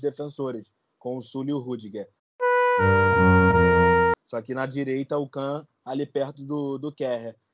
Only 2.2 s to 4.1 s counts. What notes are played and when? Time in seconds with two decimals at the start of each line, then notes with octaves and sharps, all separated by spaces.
2.42 B4
2.79 G2 A#4
3.16 F#2
3.53 F2 A#4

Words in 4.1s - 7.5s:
Só que na direita, o Can ali perto do, do Kerrer